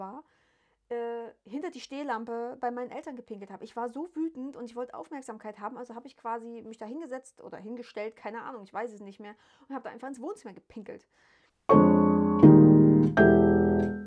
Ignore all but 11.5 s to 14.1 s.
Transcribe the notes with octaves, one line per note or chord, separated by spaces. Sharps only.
F2 G#3 D4 C#5 C#6
D#2 A#2 D#3 G3 G#3 D#4
E1 E3 G4 A4 E5 G6